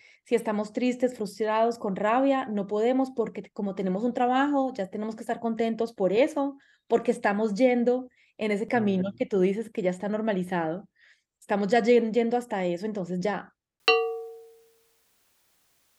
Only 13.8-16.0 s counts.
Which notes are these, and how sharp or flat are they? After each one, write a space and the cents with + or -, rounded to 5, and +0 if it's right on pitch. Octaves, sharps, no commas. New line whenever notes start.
A#4 -40 F#5 +0 D6 -45